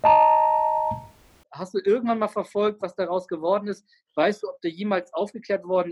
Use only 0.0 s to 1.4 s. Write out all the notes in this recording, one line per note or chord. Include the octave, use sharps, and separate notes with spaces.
D#5 A5 A#5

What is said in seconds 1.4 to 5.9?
hast du irgendwann mal verfolgt, was daraus geworden ist? Weißt du, ob der jemals aufgeklärt worden